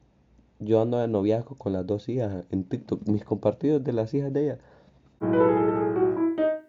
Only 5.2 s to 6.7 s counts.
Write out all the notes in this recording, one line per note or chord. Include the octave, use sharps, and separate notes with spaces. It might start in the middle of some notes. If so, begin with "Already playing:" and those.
Already playing: B1 A2 G#3
B4
A4
G#4
A4
A4
G#4
F#4
E4
D#4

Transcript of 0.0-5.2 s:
Yo ando de noviazgo con las dos hijas en TikTok. Mis compartidos de las hijas de ella.